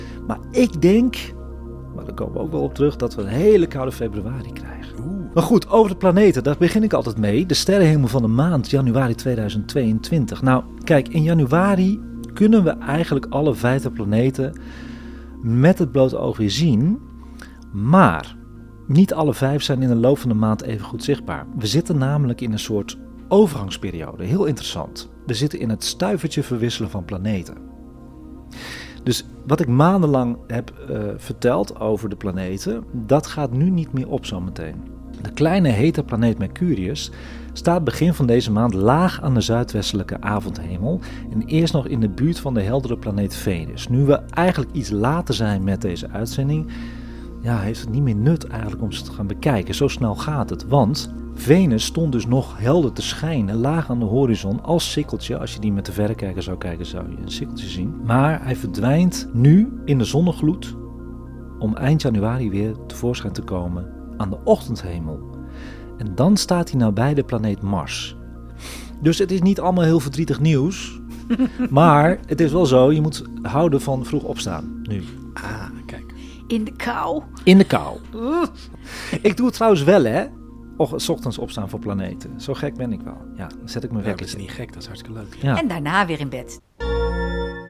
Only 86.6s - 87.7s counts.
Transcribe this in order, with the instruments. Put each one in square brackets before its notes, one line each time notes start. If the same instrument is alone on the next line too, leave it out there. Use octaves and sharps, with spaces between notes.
[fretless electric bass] A#1 [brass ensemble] F3 C#4 [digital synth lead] A#4 [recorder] A6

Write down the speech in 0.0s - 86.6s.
Maar ik denk, maar daar komen we ook wel op terug, dat we een hele koude februari krijgen. Maar goed, over de planeten, daar begin ik altijd mee. De sterrenhemel van de maand, januari 2022. Nou, kijk, in januari kunnen we eigenlijk alle vijfde planeten met het blote oog weer zien. Maar niet alle vijf zijn in de loop van de maand even goed zichtbaar. We zitten namelijk in een soort overgangsperiode. Heel interessant. We zitten in het stuivertje verwisselen van planeten. Dus wat ik maandenlang heb eh, verteld over de planeten, dat gaat nu niet meer op zometeen. De kleine hete planeet Mercurius staat begin van deze maand laag aan de zuidwestelijke avondhemel en eerst nog in de buurt van de heldere planeet Venus. Nu we eigenlijk iets later zijn met deze uitzending, ja, heeft het niet meer nut eigenlijk om ze te gaan bekijken. Zo snel gaat het. Want Venus stond dus nog helder te schijnen, laag aan de horizon, als sikkeltje. Als je die met de verrekijker zou kijken, zou je een sikkeltje zien. Maar hij verdwijnt nu in de zonnegloed om eind januari weer tevoorschijn te komen aan de ochtendhemel. En dan staat hij nabij de planeet Mars. Dus het is niet allemaal heel verdrietig nieuws. maar het is wel zo, je moet houden van vroeg opstaan nu. Ah, kijk. In de kou. In de kou. Ik doe het trouwens wel, hè. Och, s ochtends opstaan voor planeten. Zo gek ben ik wel. Ja, dan zet ik mijn Ja, dat is niet gek, dat is hartstikke leuk. Ja. En daarna weer in bed.